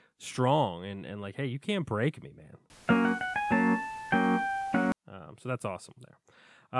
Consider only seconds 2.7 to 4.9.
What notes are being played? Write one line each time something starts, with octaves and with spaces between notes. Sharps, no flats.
F#3 A#3 C#4 F5
F#5
F#5
G#5
F#3 A#3 C#4 A5
F#3 A#3 C#4 G5
F#3 A#3 C#4 F#5